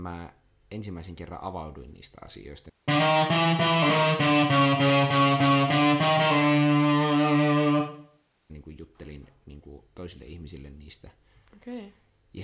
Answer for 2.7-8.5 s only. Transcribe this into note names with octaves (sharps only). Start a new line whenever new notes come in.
D3
D#3
E3
E3
D3
D#3
D3
C#3
C#3
C#3
C#3
D3
D#3
D#3
D3